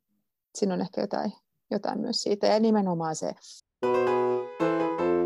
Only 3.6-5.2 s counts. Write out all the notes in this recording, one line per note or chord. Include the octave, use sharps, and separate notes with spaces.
B2 B4
C5
G#4 B4
E3 A4 C5
G#4 B4
F2 A4 C5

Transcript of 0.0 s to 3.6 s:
siinä on ehkä jotain, jotain myös siitä. Ja nimenomaan se